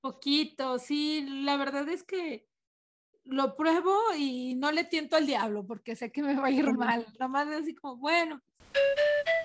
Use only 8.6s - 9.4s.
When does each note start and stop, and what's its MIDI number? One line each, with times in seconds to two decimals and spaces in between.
8.75 8.93 73
8.97 9.20 74
9.26 9.38 76